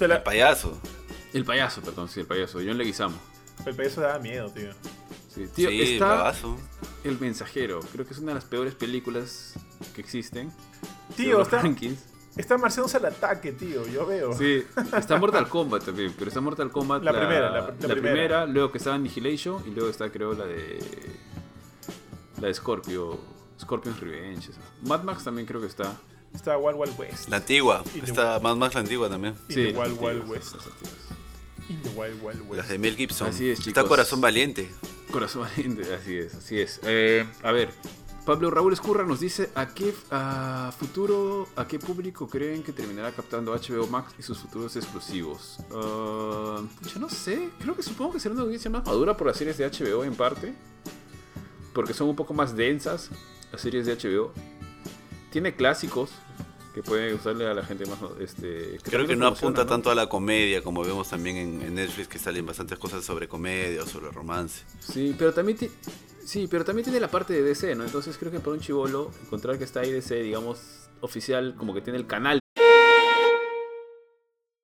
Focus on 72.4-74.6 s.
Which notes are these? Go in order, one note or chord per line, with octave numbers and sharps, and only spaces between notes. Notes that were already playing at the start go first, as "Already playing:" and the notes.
A#4